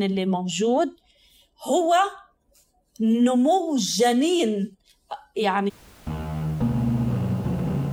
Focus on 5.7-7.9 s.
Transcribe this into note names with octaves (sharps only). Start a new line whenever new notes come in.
D#2
C#2 B2 A#3 B3
G2 B2 F#3 B3
D#2 C3 F3 F#3
G1 C#3 G3 B3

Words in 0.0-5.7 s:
اللي موجود هو نمو جنين يعني